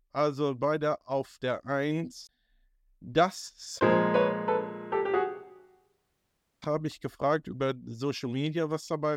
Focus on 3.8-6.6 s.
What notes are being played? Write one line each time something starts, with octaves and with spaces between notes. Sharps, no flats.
A#2 F3 G#3 A#4 C5
B4 C#5
A4 B4
G4 A4
G4
F#4 G#4